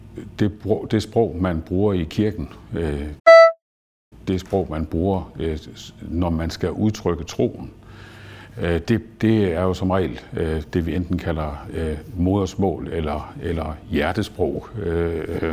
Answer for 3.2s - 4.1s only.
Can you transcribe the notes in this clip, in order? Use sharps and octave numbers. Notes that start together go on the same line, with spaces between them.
E5